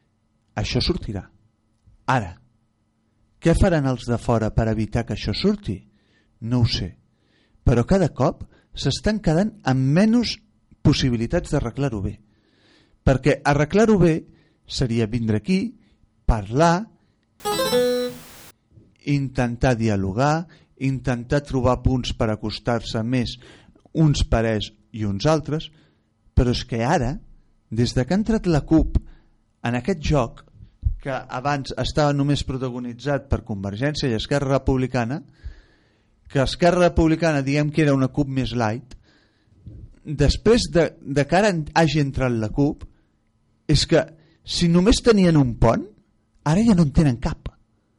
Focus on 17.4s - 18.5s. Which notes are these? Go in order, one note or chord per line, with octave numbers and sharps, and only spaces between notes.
G#4
E4
C5
A4
B3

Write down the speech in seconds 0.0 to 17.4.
Això sortirà. Ara. Què faran els de fora per evitar que això surti? No ho sé. Però cada cop s'estan quedant amb menys possibilitats d'arreglar-ho bé. Perquè arreglar-ho bé seria vindre aquí, parlar,